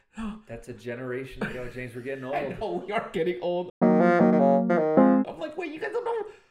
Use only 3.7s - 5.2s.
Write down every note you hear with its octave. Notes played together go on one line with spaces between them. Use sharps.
D#3 F#3 A#3
F3
D#3 F#3 A#3
D#3
C#3
F3
D#3
F3 G#3 C4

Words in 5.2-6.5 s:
I'm like, wait, you guys don't know?